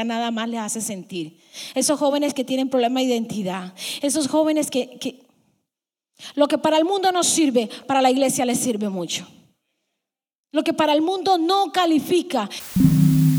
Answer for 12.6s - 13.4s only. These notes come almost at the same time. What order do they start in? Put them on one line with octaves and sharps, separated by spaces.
F#3 C4 D#3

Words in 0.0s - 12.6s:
nada más les hace sentir. Esos jóvenes que tienen problema de identidad. Esos jóvenes que, que lo que para el mundo no sirve, para la iglesia les sirve mucho. Lo que para el mundo no califica,